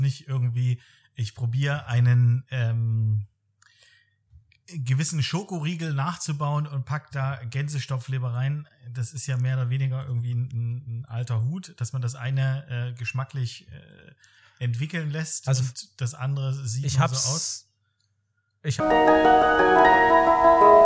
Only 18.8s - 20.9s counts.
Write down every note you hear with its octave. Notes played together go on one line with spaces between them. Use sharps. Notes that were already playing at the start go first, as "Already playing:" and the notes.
Already playing: F#3 D#4 F#5
A#3 A#5
D#4 G#5
A#3 F#5
D#4 F#5
F#3 G#5
E4 G#5
A#5
A#3
E4
E4
E4
G#3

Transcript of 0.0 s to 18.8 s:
nicht irgendwie, ich probiere einen ähm, gewissen Schokoriegel nachzubauen und pack da Gänsestopfleber rein. Das ist ja mehr oder weniger irgendwie ein, ein, alter Hut, dass man das eine äh, geschmacklich äh, entwickeln lässt Also und das andere sieht Ich hab's, so aus. ich